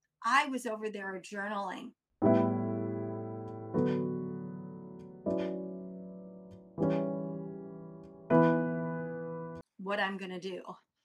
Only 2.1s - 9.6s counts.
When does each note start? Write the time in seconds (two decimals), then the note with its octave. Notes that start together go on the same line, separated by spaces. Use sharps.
2.22 A2 G3 B3 E4
3.74 D3 F#3 B3 F#4 A4
5.26 F#3 C#4 E4 B4 D5
6.78 E3 G3 C#4
8.30 E3 B3 E4 B4